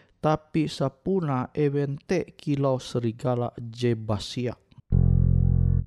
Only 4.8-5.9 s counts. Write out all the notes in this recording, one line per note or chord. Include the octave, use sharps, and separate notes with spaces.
F1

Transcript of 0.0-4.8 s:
tapi sapuna ewen te kilo serigala je basia.